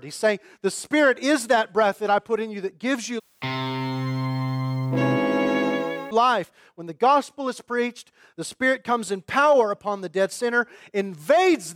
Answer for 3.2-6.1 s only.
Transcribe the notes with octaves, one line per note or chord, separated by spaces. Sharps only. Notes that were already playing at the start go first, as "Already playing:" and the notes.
C3 C6
G#1 E3 C#4 G#4 C#5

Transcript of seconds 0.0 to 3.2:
He's saying, The spirit is that breath that I put in you that gives you